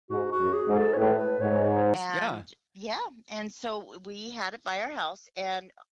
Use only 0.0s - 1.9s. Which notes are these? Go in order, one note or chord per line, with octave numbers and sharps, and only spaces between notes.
G#2 F#4
F#4
F#2
G#4
G#2
A4
C#5
A2 B4
B4
G#2 C#5
C#5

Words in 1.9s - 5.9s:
Yeah. yeah, and so we had it by our house, and